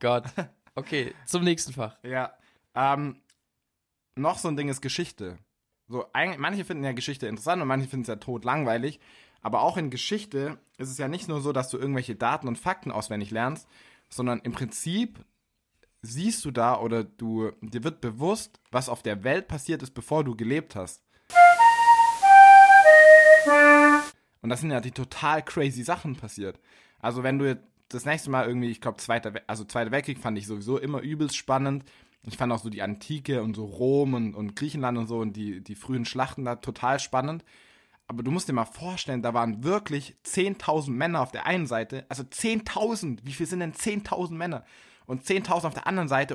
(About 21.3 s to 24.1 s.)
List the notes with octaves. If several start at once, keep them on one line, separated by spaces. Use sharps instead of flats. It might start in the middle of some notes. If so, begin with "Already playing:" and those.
F5
A#5
G5
D#5
D4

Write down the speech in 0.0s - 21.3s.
Gott. Okay, zum nächsten Fach. Ja. Ähm, noch so ein Ding ist Geschichte. So, eigentlich, manche finden ja Geschichte interessant und manche finden es ja tot langweilig. Aber auch in Geschichte ist es ja nicht nur so, dass du irgendwelche Daten und Fakten auswendig lernst, sondern im Prinzip siehst du da oder du, dir wird bewusst, was auf der Welt passiert ist, bevor du gelebt hast.